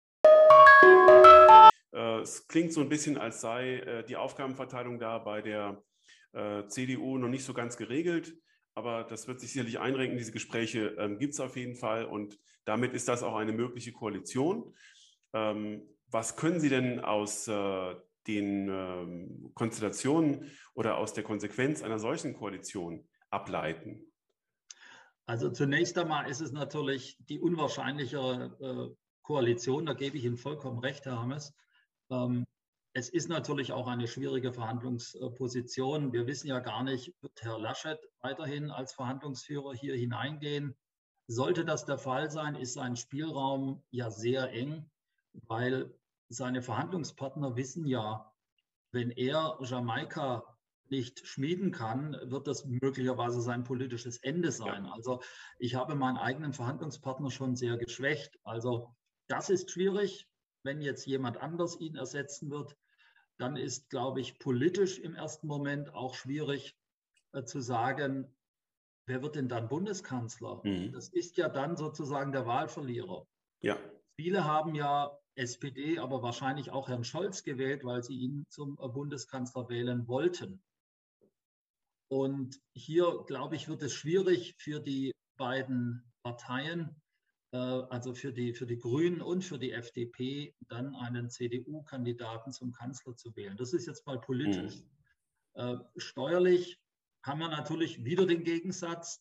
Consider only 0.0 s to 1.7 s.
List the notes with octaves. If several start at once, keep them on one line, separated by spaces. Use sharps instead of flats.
D#5
C#6
G#6
F#4
D#5
E6
A5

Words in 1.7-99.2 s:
es klingt so ein bisschen, als sei die Aufgabenverteilung da bei der CDU noch nicht so ganz geregelt. Aber das wird sich sicherlich einrenken. Diese Gespräche ähm, gibt es auf jeden Fall. Und damit ist das auch eine mögliche Koalition. was können Sie denn aus den ähm, Konstellationen oder aus der Konsequenz einer solchen Koalition ableiten? Also zunächst einmal ist es natürlich die unwahrscheinlichere äh, Koalition, da gebe ich Ihnen vollkommen recht, Herr Hammes. Ähm, es ist natürlich auch eine schwierige Verhandlungsposition. Wir wissen ja gar nicht, wird Herr Laschet weiterhin als Verhandlungsführer hier hineingehen? Sollte das der Fall sein, ist sein Spielraum ja sehr eng, weil seine Verhandlungspartner wissen ja, wenn er Jamaika nicht schmieden kann, wird das möglicherweise sein politisches Ende sein. Ja. Also ich habe meinen eigenen Verhandlungspartner schon sehr geschwächt. Also das ist schwierig, wenn jetzt jemand anders ihn ersetzen wird. Dann ist, glaube ich, politisch im ersten Moment auch schwierig äh, zu sagen, wer wird denn dann Bundeskanzler? Mhm. Das ist ja dann sozusagen der Wahlverlierer. Ja. Viele haben ja SPD, aber wahrscheinlich auch Herrn Scholz gewählt, weil sie ihn zum äh, Bundeskanzler wählen wollten. Und hier, glaube ich, wird es schwierig für die beiden Parteien, äh, also für die, für die Grünen und für die FDP, dann einen CDU-Kandidaten zum Kanzler zu wählen. Das ist jetzt mal politisch. Mhm. Steuerlich haben wir natürlich wieder den Gegensatz